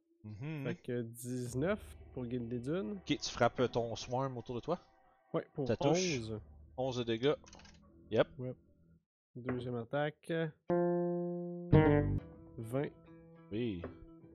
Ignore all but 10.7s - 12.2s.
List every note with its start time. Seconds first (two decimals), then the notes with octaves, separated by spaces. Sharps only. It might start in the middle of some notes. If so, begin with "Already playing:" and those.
Already playing: F3
11.73 G1 G2 D3 D#3
11.85 D3